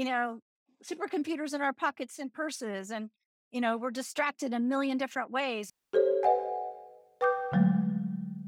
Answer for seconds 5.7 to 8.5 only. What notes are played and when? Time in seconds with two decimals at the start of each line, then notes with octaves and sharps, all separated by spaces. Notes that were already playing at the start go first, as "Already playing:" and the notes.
5.93 G4 A4 C5 C#5
6.23 B4 D#5 F#5 G#5
7.21 B4 G5 D6 D#6 G6
7.52 D3 F3 F#3 G#3 A3